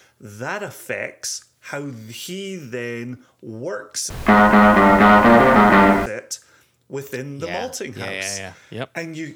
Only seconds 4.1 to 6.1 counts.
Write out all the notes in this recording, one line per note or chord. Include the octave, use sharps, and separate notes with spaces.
G#2
G#2
G2
G#2
A#2
C3
G#2
G2